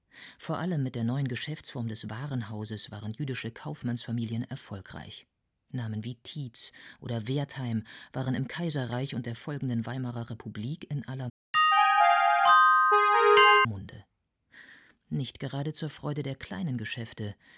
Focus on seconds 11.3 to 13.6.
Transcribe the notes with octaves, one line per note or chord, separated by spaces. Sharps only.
D#6 A#6 F7
G5
G#5
F5
C6 D#6 G6
G#4
G#4
A#4
G#4
C6 G6 C7 F7